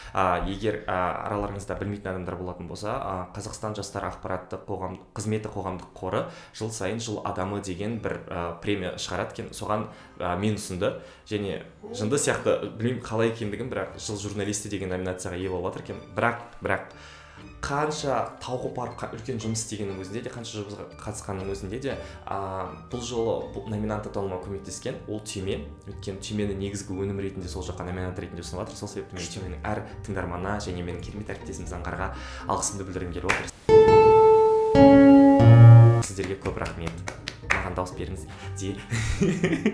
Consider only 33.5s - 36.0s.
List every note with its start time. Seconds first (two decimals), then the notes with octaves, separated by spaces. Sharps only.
33.69 A4
33.88 A4
34.75 C#4
35.40 A#2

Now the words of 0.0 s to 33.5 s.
А, егер а, араларыңызда білмейтін адамдар болатын болса а, қазақстан жастар ақпараттық қоғам қызметі қоғамдық қоры жыл сайын жыл адамы деген бір а, премия шығарады екен. Соған а, мен ұсынды. Және жынды сияқты білмеймін қалай екендігін бірақ жыл журналисті деген номинацияға ие болып жатыр екен. Бірақ бірақ қанша тауға барып үлкен жұмыс істегеннің өзінде де қанша жұмысқа қатысқанның өзінде де ә, бұл жолы бұл номинант аталуыма көмектескен ол түйме өйткені түймені негізгі өнім ретінде сол жаққа номинант ретінде ұсынып жатыр сол себепті мен түйменің әр тыңдарманына және менің керемет әріптесім заңғарға алғысымды білдіргім келіп отыр.